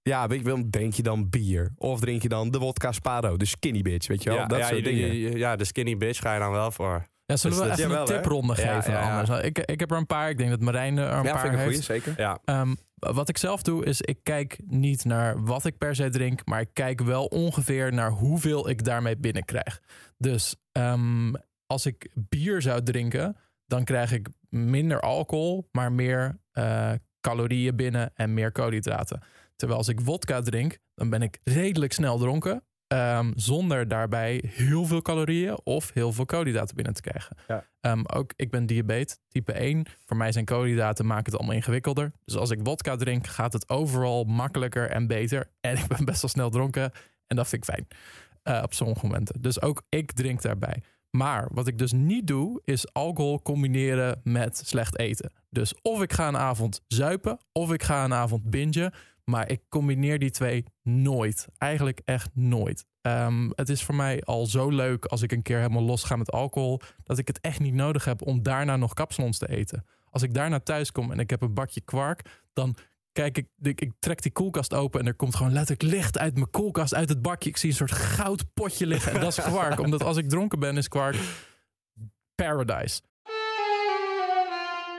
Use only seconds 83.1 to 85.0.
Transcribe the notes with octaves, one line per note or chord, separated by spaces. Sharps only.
A4
G#4
G4
F#4
F4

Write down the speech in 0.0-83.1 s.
Ja, weet je wel, drink je dan bier? Of drink je dan de wodka Sparo, de skinny bitch, weet je wel? ja, dat ja, soort je- dingen. je- ja, de skinny bitch ga je dan wel voor. Ja, zullen we Dus even jawel, een tipronde Ja, geven ja, ja. anders? Ik, ik heb er een paar. Ik denk dat Marijn er een ja, paar vind ik een heeft. goeie, zeker. Ja, Ehm, wat ik zelf doe, is ik kijk niet naar wat ik per se drink, maar ik kijk wel ongeveer naar hoeveel ik daarmee binnenkrijg. Dus ehm, als ik bier zou drinken, dan krijg ik minder alcohol, maar meer eh, calorieën binnen en meer koolhydraten. Terwijl als ik wodka drink, dan ben ik redelijk snel dronken. ehm, zonder daarbij heel veel calorieën of heel veel koolhydraten binnen te krijgen. Ja. Ehm, ook ik ben diabetes type 1. Voor mij zijn koolhydraten maken het allemaal ingewikkelder. Dus als ik wodka drink, gaat het overal makkelijker en beter. En ik ben best wel snel dronken. En dat vind ik fijn. eh, op sommige momenten. Dus ook ik drink daarbij. Maar wat ik dus niet doe, is alcohol combineren met slecht eten. Dus of ik ga een avond zuipen, of ik ga een avond bingen. Maar ik combineer die twee nooit. Eigenlijk echt nooit. Ehm, het is voor mij al zo leuk als ik een keer helemaal los ga met alcohol. Dat ik het echt niet nodig heb om daarna nog kapsalons te eten. Als ik daarna thuis kom en ik heb een bakje kwark, dan kijk ik, ik, ik trek die koelkast open en er komt gewoon letterlijk licht uit mijn koelkast, uit het bakje. Ik zie een soort goud potje liggen. En dat is kwark. Omdat als ik dronken ben, is kwark paradise.